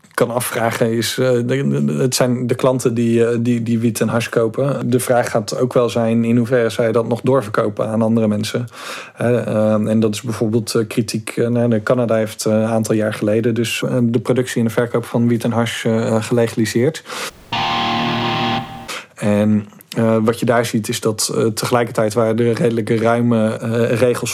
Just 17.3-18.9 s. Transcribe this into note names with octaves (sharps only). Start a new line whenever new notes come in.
D#2 A#2